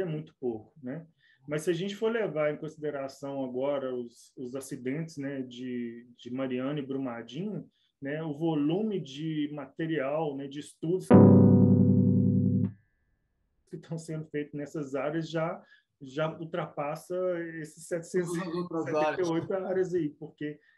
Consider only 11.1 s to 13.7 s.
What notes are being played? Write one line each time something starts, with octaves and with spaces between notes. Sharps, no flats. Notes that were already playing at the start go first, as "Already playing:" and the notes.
G#2 C#3 F#3 G3 B3